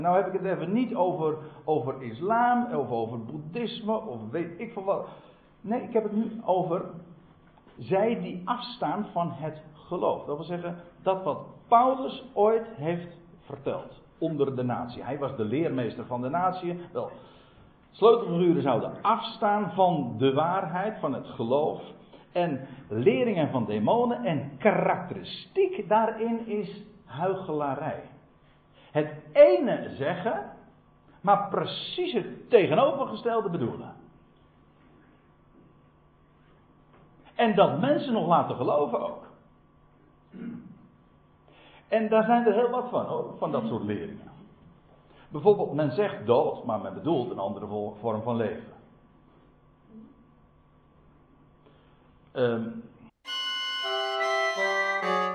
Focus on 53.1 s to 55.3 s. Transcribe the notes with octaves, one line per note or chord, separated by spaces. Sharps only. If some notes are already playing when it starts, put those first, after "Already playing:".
C6 F#6
G4 E5
F4 C6 B6
G3 G4
F#3 G#4 D5